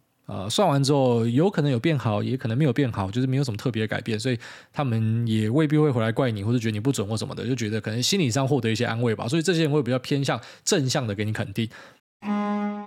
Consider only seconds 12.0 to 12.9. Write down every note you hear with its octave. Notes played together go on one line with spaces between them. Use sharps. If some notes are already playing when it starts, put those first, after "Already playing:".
G#3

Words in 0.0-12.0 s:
呃，算完之后有可能有变好，也可能没有变好，就是没有什么特别改变，所以他们也未必会回来怪你，或者觉得你不准或什么的，就觉得可能心理上获得一些安慰吧。所以这些人会比较偏向正向的给你肯定。